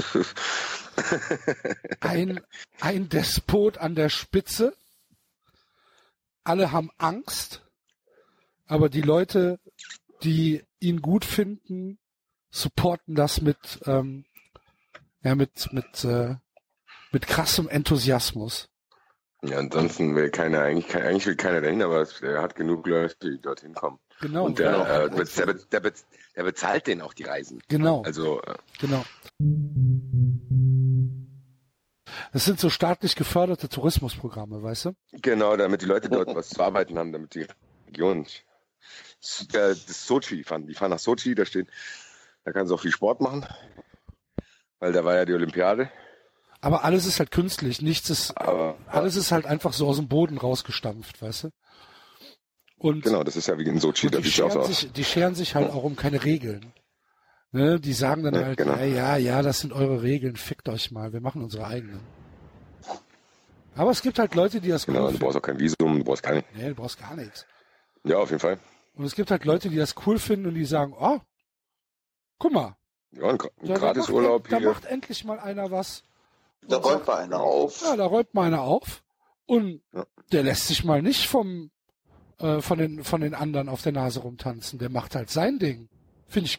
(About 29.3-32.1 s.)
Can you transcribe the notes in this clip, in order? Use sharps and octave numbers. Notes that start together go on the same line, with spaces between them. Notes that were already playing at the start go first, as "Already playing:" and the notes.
D3
C3
B2
C3